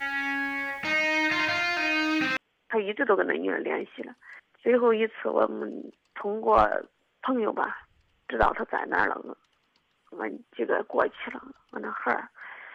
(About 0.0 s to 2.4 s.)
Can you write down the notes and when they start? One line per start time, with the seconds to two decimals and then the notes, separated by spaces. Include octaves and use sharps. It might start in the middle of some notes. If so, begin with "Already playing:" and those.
Already playing: C#4
0.85 D#4
1.31 F4
1.40 D#4
1.49 F4
1.77 D#4
2.21 C4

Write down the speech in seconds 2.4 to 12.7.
他一直都跟那女人联系了，最后一次我们通过朋友吧，知道他在哪儿了。俺几个过去了，俺那孩儿，